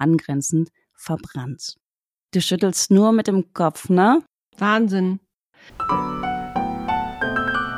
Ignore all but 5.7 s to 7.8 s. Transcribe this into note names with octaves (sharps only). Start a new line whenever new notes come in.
E6
D3 F#3 B3 B5 D6
F#5
A2 F#3 B3 G5
F#5 A5
B2 A3 C4 G6
E6 G6
G6
D6 F#6